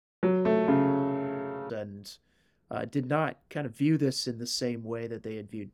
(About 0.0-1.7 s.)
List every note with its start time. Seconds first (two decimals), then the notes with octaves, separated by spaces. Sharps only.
0.23 F#3
0.45 A3
0.68 C#3